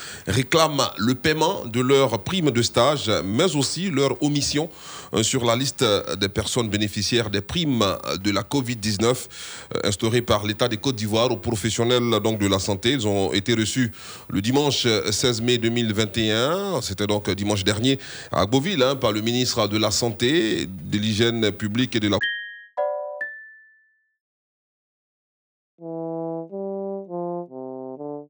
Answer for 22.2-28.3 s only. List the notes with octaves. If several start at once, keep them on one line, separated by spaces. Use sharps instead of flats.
G#6 A#6 G7
C5 D5 F#5 B5
A6
E3
G3
F3
C3
D3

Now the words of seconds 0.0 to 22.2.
réclament le paiement de leurs primes de stage, mais aussi leur omission euh, sur la liste des personnes bénéficiaires des primes de la Covid-19 euh, instaurées par l'État des Côtes d'Ivoire aux professionnels donc, de la santé. Ils ont été reçus le dimanche 16 mai 2021, c'était donc dimanche dernier, à Beauville, hein, par le ministre de la Santé, de l'Hygiène publique et de la